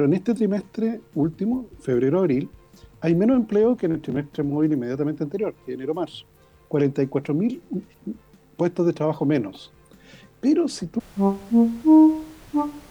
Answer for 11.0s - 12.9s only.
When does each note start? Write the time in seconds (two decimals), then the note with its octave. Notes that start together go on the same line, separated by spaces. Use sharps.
11.16 G3
11.50 A#3
11.84 D#4
12.53 D4